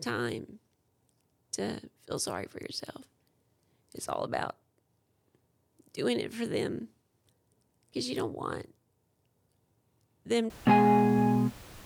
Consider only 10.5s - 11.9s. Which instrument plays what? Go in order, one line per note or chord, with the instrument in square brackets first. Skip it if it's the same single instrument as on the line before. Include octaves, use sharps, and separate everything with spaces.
[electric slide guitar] B2 G#3 G#4 G#5